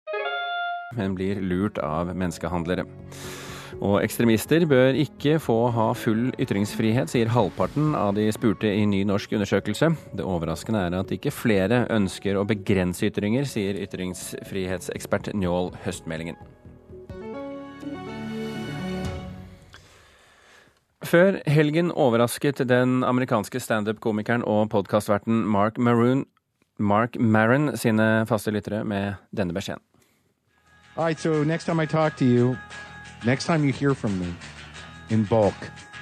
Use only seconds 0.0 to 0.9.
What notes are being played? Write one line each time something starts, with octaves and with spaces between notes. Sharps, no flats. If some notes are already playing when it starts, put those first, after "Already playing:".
D#5
G#4
C#5
F5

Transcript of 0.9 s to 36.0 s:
men blir lurt av menneskehandlere. Og ekstremister bør ikke få ha full ytringsfrihet, sier halvparten av de spurte i ny norsk undersøkelse. Det overraskende er at ikke flere ønsker å begrense ytringer, sier ytringsfrihetsekspert Njål Høstmeldingen. Før helgen overrasket den amerikanske standup-komikeren og podkastverten Mark Maroon Mark Maron sine faste lyttere med denne beskjeden. All right, so next time I talk to you, Next time you hear from me in bulk